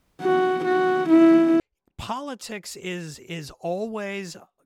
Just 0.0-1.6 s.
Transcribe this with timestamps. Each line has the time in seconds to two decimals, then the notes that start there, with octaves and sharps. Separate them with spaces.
0.21 F#4
0.65 F#4
1.09 E4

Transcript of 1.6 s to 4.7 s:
politics is is always